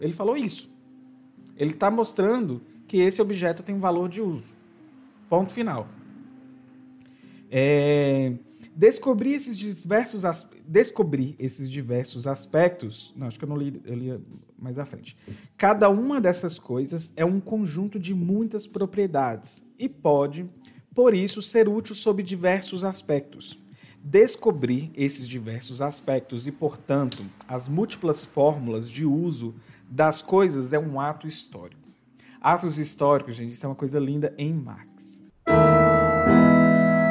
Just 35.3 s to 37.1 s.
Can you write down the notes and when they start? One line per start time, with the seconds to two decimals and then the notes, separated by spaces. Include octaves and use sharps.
35.47 E1 D#2 D#3 A3 E4 E5
36.26 G#2 E3 G#3 B3